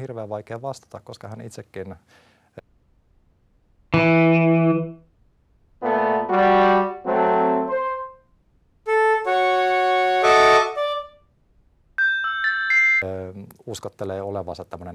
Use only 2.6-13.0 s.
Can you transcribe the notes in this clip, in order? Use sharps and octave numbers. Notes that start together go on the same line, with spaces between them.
E3
A#2 A3 B3
G3 F#4
F#3 A3 C4
C5
A4
F#4 C#5
F#4 A4 D#5 E5 C#6 D6
D5
G6
E6
A6
C7